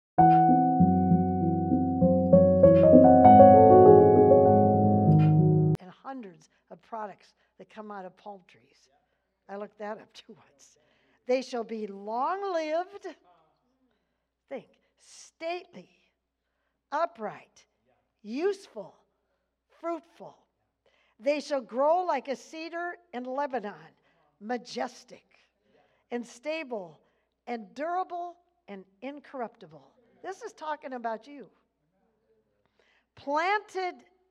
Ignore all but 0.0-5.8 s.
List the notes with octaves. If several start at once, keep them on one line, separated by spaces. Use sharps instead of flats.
E3 F#5
C4
F#2
F#2
E3
C4
F#2 C5
F#2 C#5
E3 C#5
D#5
C4
F#5
G#2 F#5
C#5
G#2 A4
F#4
E3 G#4
F#4
C4 G#4
C#5
G#2 F#5
G#2
D#3
F#3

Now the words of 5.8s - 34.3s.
and hundreds of products that come out of palm trees. I looked that up too once. They shall be long lived. Think, stately, upright, useful, fruitful. They shall grow like a cedar in Lebanon, majestic and stable and durable and incorruptible. This is talking about you. Planted,